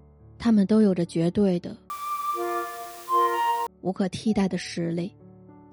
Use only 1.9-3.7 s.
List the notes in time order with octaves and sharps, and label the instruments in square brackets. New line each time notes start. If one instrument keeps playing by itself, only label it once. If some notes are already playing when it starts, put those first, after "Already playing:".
Already playing: [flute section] D6
F4 A#4
F4 A#4 C6
A#5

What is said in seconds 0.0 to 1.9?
他们都有着绝对的、